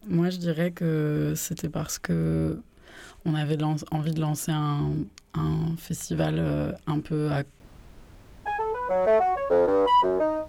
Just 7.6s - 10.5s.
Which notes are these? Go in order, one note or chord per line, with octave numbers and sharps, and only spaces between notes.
G#5
A4
B4
F#3
A3
F#4
C#5
F2
G2
B5
F#2
D#4